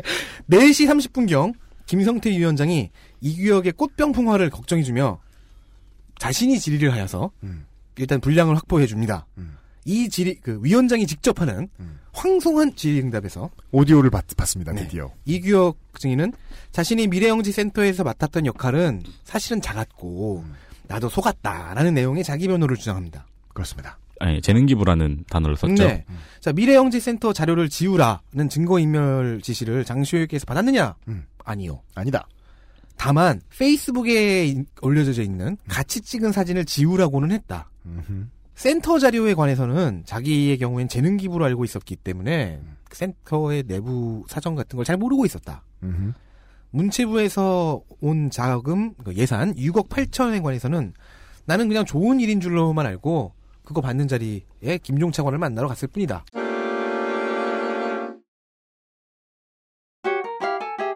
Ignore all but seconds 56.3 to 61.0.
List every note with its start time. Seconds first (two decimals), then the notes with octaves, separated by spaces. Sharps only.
56.36 A3 A#3 C#4 D4 F4 G4
60.04 F#4 G4 C#5
60.24 A#4
60.40 E4 G4 C#5 F5
60.60 A4 G#5
60.78 G4 G#4 E5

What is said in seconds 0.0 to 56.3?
4시 30분경 김성태 위원장이 이규혁의 꽃병풍화를 걱정해주며 자신이 질의를 하여서 일단 분량을 확보해 줍니다. 이 질의 그 위원장이 직접 하는 황송한 질의응답에서 오디오를 받, 받습니다. 드디어. 이규혁 증인은 자신이 미래영지센터에서 맡았던 역할은 사실은 작았고 나도 속았다라는 내용의 자기 변호를 주장합니다. 그렇습니다. 아니, 재능기부라는 단어를 썼죠. 네. 자, 미래영지센터 자료를 지우라는 증거인멸 지시를 장시호에게서 받았느냐? 아니요. 아니다. 다만 페이스북에 인- 올려져 있는 같이 찍은 사진을 지우라고는 했다. 센터 자료에 관해서는 자기의 경우엔 재능 기부로 알고 있었기 때문에 그 센터의 내부 사정 같은 걸 잘 모르고 있었다. 문체부에서 온 자금 그 예산 6억 8천에 관해서는 나는 그냥 좋은 일인 줄로만 알고 그거 받는 자리에 김종 차관을 만나러 갔을 뿐이다.